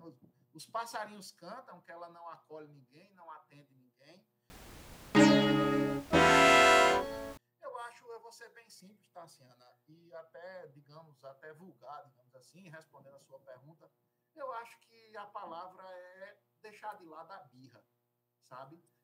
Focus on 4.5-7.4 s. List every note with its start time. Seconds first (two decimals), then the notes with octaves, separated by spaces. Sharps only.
5.15 C#3 G#3 D#4 G#4
6.13 E2 G3 A3 B3 C#4 F4 E5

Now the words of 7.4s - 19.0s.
Eu acho, eu vou ser bem simples, Tassiana, e até, digamos, até vulgar, digamos assim, respondendo a sua pergunta, eu acho que a palavra é deixar de lado a birra, sabe?